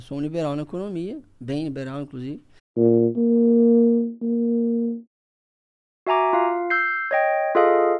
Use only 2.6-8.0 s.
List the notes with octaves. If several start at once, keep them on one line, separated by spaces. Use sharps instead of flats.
A#2
A#3
A#3
F#4 E5 G#5 A#5 D6
F4 F5
E6 G6 C7
C#5 D#5 G5
F4 G#4 A4 D#5 F5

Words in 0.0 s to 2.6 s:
Eu sou um liberal na economia, bem liberal, inclusive.